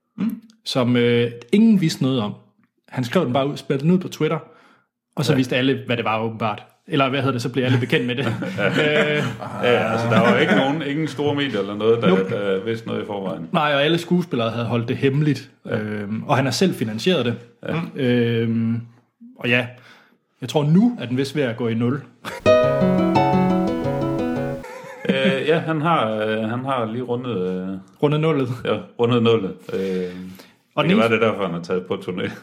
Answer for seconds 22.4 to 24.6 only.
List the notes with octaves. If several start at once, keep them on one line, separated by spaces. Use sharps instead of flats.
B3 B4 D#5
C#3
F#3
E4
C#3 F#5 A5
F#3
E4
B3
C#3
E4
B3
C#3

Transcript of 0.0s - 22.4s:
mm. som øh, ingen vidste noget om. Han skrev den bare ud, spillede den ud på Twitter, og så ja. vidste alle, hvad det var åbenbart. Eller hvad hedder det, så blev alle bekendt med det. øh, Ja, altså der var ikke nogen, ingen store medier eller noget, der, Nope. der vidste noget i forvejen. nej, og alle skuespillere havde holdt det hemmeligt. Ja. Øhm, og han har selv finansieret det. Ja. Øhm, og ja, jeg tror nu, at den vist ved at gå i nul.